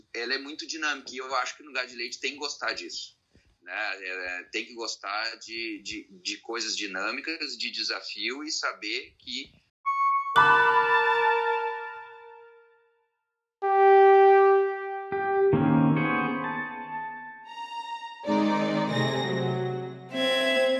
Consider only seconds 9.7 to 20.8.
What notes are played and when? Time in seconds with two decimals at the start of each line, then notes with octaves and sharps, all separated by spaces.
9.86 C#6
10.36 A#4 A5 B5 D6 F#6
13.64 G4
15.12 G4
15.53 D#3 A#3 C4 C#4
15.97 B3 G#4 C5 C#5
16.44 A5
17.48 A#5
18.26 D#3 G#3 C4 D#4 D5
18.91 C3 A3 G#4 A#6
19.24 F#3
20.13 C4 E5 G#6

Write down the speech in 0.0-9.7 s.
ela é muito dinâmica e eu acho que no gado de leite tem que gostar disso. Né? É, tem que gostar de, de, de coisas dinâmicas, de desafio e saber que